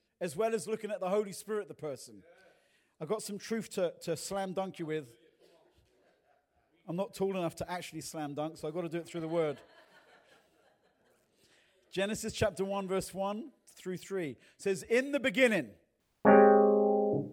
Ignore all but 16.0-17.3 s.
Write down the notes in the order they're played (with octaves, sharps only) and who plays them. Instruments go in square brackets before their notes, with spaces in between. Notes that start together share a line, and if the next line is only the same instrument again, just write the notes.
[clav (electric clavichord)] G#3 C4 G4 C#5